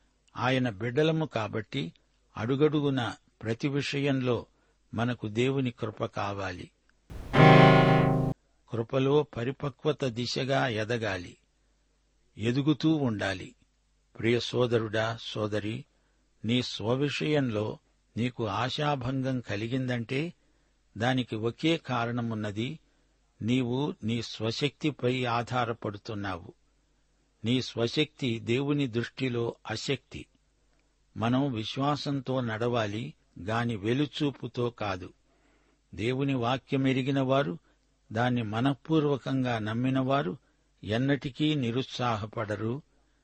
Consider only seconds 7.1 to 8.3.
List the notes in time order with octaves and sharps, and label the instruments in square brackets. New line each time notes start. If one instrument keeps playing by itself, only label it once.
[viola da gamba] C3 D#3 F#3